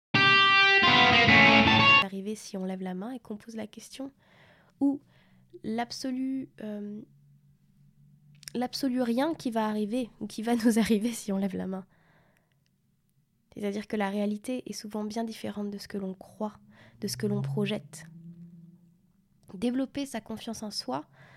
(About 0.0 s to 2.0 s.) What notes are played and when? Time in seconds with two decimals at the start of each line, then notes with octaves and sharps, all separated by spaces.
0.15 G4
0.83 B3 F4
1.13 A#3
1.28 A3 C#4
1.66 A2 A5
1.80 C#5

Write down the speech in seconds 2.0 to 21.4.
arriver si on lève la main et qu'on pose la question, ou l'absolu euh, l'absolu rien qui va arriver ou qui va nous arriver si on lève la main. C'est-à-dire que la réalité est souvent bien différente de ce que l'on croit, de ce que l'on projette. Développer sa confiance en soi,